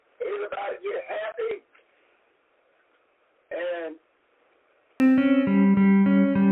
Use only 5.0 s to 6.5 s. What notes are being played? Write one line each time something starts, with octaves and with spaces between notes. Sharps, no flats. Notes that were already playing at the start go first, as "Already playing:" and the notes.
Already playing: C4
C#4
G3
G3
C#4
G3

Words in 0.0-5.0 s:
everybody get happy, and